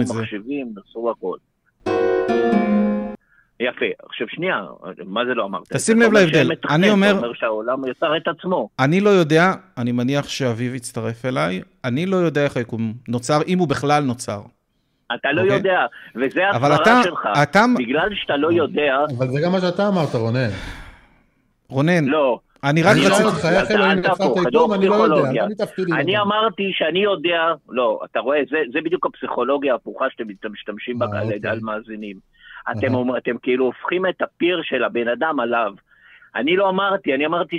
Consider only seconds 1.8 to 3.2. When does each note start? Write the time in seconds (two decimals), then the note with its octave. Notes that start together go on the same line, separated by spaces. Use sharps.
1.86 E4 F#4 G4 A#4 C5
2.28 A#3 B3 F4
2.52 G#3 C4